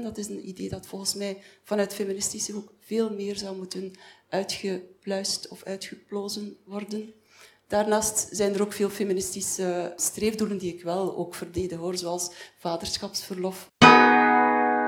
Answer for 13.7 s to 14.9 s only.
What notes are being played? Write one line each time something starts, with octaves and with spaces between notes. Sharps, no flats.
B3 D#4 F#4 G#4 B4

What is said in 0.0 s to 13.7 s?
Dat is een idee dat volgens mij vanuit feministische hoek veel meer zou moeten uitgepluist of uitgeplozen worden. Daarnaast zijn er ook veel feministische streefdoelen die ik wel ook verdedig hoor, zoals vaderschapsverlof